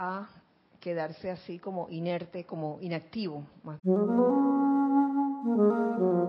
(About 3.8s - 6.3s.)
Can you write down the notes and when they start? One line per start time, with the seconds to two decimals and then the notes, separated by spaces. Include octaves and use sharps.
3.84 F#3
3.96 G#3
4.06 A#3
4.18 B3
4.30 C#4
5.43 A#3
5.56 G#3
5.70 A#3
5.99 F#3
6.11 F3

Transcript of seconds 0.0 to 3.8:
a quedarse así como inerte, como inactivo, más